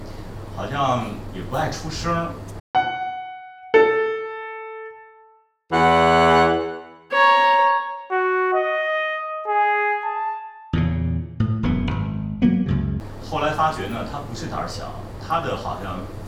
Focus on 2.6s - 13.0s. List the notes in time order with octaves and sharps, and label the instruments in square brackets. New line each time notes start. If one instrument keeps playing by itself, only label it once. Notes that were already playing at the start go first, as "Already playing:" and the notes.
[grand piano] F#5
A4
[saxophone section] E2 E3 F#5
[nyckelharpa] C#5 A#5
[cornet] F#4
D#5
G#4
A5
[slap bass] E2 A#2 C#3
A2
E1 F#2 E3 B3
G#1
F#3 A#3 B3
C#2 F#2 C#3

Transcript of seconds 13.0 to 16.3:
后来发觉呢，他不是胆儿小，他的好像